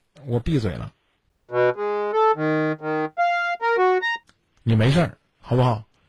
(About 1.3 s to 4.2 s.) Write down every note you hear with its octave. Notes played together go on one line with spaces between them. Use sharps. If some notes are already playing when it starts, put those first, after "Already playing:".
B2
G#3
A4
D#3
D#3
F5
A#4
F#4
A#5